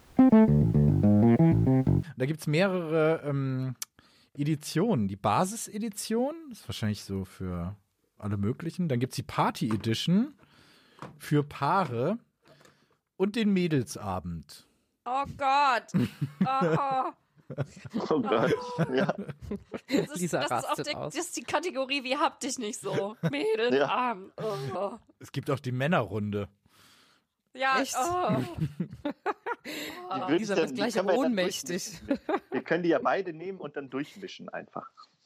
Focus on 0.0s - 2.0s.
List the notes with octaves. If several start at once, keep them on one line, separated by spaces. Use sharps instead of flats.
C4
A3
D2
A1
D2
G1
G#2
A#2
E3
A1
C3
F#1